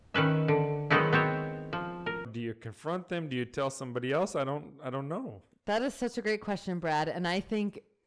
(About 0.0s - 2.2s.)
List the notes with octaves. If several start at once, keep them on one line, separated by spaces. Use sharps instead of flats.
D#3 C#4 B4 E5
D3
D#3 F#3 G#3 B3 D#4 E4
B3 C4 C5 C#5
F3
A#4